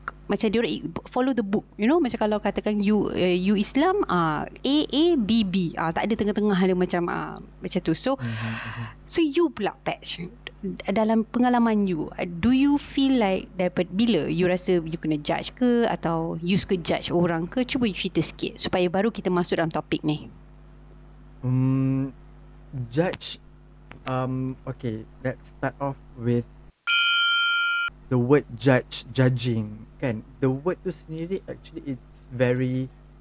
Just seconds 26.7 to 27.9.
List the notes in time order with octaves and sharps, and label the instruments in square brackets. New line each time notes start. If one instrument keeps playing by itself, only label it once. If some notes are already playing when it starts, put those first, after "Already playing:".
[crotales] F6 D7 D#7 F#7 G7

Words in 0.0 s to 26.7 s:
macam dia orang follow the book you know? Macam kalau katakan you uh, you Islam uh, A A B B. Uh, tak ada tengah-tengah ada macam uh, macam tu. So Mhm, so you pula patch dalam pengalaman you uh, do you feel like dapat bila you rasa you kena judge ke atau you suka judge orang ke cuba you cerita sikit supaya baru kita masuk dalam topik ni Hmm, judge. Um, okay, let's start off with